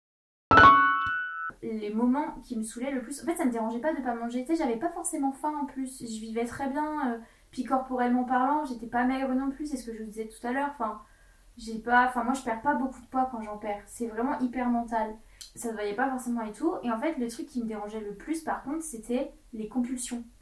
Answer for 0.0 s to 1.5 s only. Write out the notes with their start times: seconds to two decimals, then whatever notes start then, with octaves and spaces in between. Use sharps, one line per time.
0.51 E6
0.57 F#6
0.63 C#6